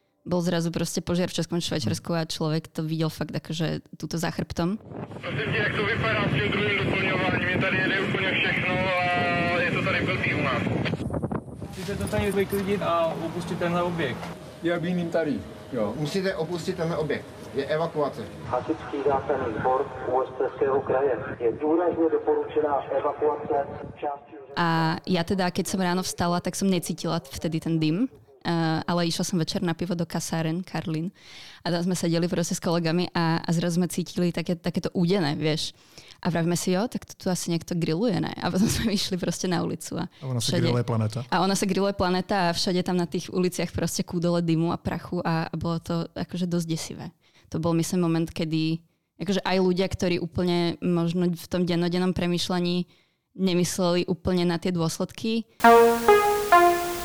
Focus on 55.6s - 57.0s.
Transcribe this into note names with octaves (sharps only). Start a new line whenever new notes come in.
A#3
G#4
F4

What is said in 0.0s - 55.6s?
bol zrazu proste požiar v Českom Švajčiarsku a človek to videl fakt akože túto za chrbtom. Prosím tě, jak to vypadá s tím druhým doplňováním? Mě tady jede úplně všechno a je to tady blbý u nás. Musíte to tady vyklidit a opustit tenhle objekt. Jak jiným tady. Jo. Musíte opustit tenhle objekt. Je evakuace. Hasičský záchranný sbor Ústeckého kraje. Je důrazně doporučená evakuace části... A ja teda, keď som ráno vstala, tak som necítila vtedy ten dym, Uh, ale išla som večer na pivo do kasáren Karlin a tam sme sedeli proste s kolegami a, a zrazu sme cítili také, takéto údené, vieš. A vravíme si, jo, tak to tu asi niekto grilluje, ne? A potom sme vyšli proste na ulicu. A, a ona sa grilluje planeta. A ona sa grilluje planeta a všade tam na tých uliciach proste kúdole dymu a prachu a, a bolo to akože dosť desivé. To bol myslím moment, kedy akože aj ľudia, ktorí úplne možno v tom dennodennom premyšľaní nemysleli úplne na tie dôsledky,